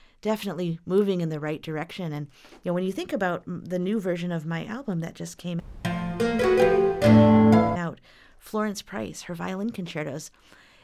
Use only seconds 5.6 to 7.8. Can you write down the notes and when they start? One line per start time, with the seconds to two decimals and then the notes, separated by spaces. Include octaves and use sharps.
5.85 F3
6.20 A#3
6.39 F#4 G#4 B4
6.57 F3 G4 B4
7.02 F2 A2 D4
7.52 E3 F5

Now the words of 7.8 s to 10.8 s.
out, Florence Price, her violin concertos.